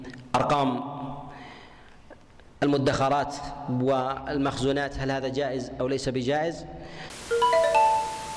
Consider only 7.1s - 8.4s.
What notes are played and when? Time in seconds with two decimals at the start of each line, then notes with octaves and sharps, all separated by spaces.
7.31 A#4
7.42 B5
7.53 E5
7.64 D5
7.75 A5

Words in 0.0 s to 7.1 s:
بأرقام المدخرات والمخزونات هل هذا جائز أو ليس بجائز؟